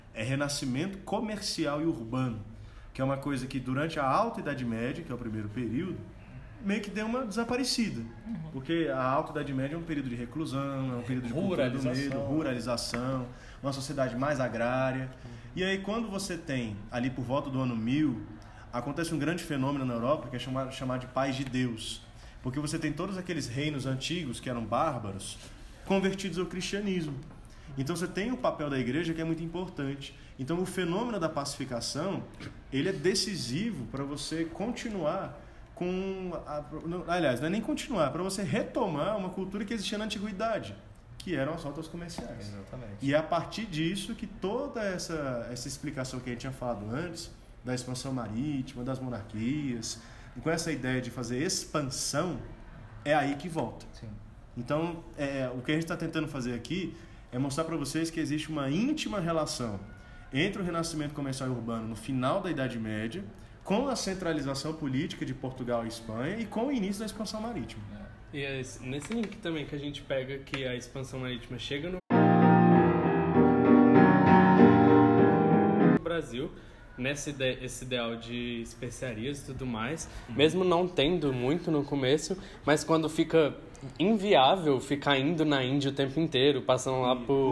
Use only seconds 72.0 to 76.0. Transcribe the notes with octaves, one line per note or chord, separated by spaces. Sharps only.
A#2 F3 A#3 D#4 G4
A#2 F3 A#3 D#4 G4
F2 C3 E3
F2 C3 E3
B2 G3 A#3 D4
B2 G3 A#3 D4
F#2 D#3 F#3 A#3
F#2 D#3 F#3 A#3
A#2 G3 A#3 D4
A#2 G3 A#3 D4
G#2 E3 G3
G#2 E3 G3
D3 F3 G#3 B3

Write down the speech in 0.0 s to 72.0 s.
é renascimento comercial e urbano, que é uma coisa que durante a Alta Idade Média, que é o primeiro período, meio que deu uma desaparecida. Uhum. Porque a Alta Idade Média é um período de reclusão, é um período de cultura do medo, ruralização, uma sociedade mais agrária. Uhum. E aí quando você tem, ali por volta do ano 1000, acontece um grande fenômeno na Europa que é chamado, chamado de paz de Deus. Porque você tem todos aqueles reinos antigos que eram bárbaros convertidos ao cristianismo. Então você tem o papel da igreja que é muito importante. Então o fenômeno da pacificação, ele é decisivo para você continuar com. A, aliás, não é nem continuar, é para você retomar uma cultura que existia na antiguidade, que eram as rotas comerciais. Exatamente. E é a partir disso que toda essa, essa explicação que a gente tinha falado antes, da expansão marítima, das monarquias, com essa ideia de fazer expansão, é aí que volta. Sim. Então, é, o que a gente está tentando fazer aqui é mostrar para vocês que existe uma íntima relação entre o renascimento comercial e urbano no final da Idade Média com a centralização política de Portugal e Espanha e com o início da expansão marítima. É. E é nesse link também que a gente pega que a expansão marítima chega no